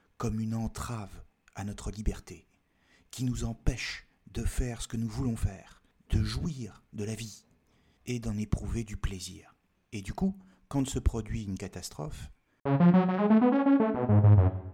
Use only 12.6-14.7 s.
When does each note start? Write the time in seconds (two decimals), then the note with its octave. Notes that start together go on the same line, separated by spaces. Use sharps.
12.65 C#3
12.80 F3
12.94 F#3
13.09 F#3
13.19 G#3
13.30 A3
13.41 B3
13.52 C#4
13.66 C#4
13.80 A3
13.94 B2
14.09 G#2
14.24 G#2
14.37 F#2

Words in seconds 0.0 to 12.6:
comme une entrave à notre liberté, qui nous empêche de faire ce que nous voulons faire, de jouir de la vie et d'en éprouver du plaisir. Et du coup, quand se produit une catastrophe,